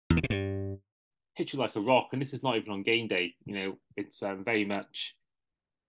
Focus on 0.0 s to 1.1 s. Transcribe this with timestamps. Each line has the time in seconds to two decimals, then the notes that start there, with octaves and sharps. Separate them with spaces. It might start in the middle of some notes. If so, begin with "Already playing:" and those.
0.10 E2
0.17 D3
0.23 B2
0.30 G2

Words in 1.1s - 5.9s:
hit you like a rock. And this is not even on game day, you know, it's um, very much